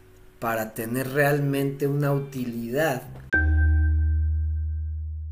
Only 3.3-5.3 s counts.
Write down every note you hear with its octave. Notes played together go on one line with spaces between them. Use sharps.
D#2 G6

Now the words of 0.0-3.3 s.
para tener realmente una utilidad